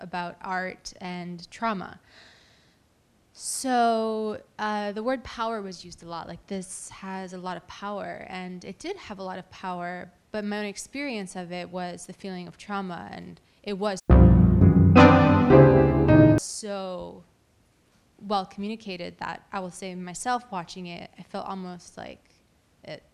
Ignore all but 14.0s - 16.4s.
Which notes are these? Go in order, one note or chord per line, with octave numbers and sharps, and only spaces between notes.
C2 G2 B2 F3
F#2 D#3 E3 G#3
B3 C4 D4 D#7
G2
D2 C#3 E4 G4 G#4 C5
A1 A2 D#3 D#4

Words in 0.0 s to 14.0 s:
about art and trauma. So uh, the word power was used a lot. Like this has a lot of power, and it did have a lot of power. But my own experience of it was the feeling of trauma, and it was